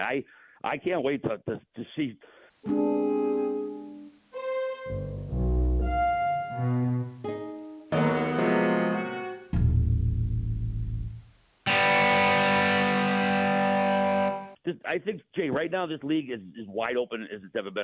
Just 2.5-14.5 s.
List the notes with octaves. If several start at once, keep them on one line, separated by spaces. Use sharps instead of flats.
G#3 B3 C4 D4 G4 G#4
C5
G1
B1
F5
B2
D#4 G#4
D#2 F#3 A#3 B3 A4 D#5
C3 F3 F#3 G#3
F#4
D#1 A1
G3 B3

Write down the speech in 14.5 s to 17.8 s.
I think Jay, right now this league is as wide open as it's ever been